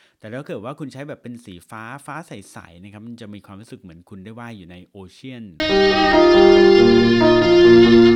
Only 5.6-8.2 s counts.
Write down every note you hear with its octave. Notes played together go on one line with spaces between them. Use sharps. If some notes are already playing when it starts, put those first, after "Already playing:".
Already playing: D#4
G3
G4
D#4 F4
G3
G3
A#2
A#2
D#4
F3 F4
A#2
A#2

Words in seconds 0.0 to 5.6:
แต่ถ้าเกิดว่าคุณใช้แบบเป็นสีฟ้าฟ้าใสๆนะครับ มันจะมีความรู้สึกเหมือนคุณได้ว่ายอยู่ในโอเชียน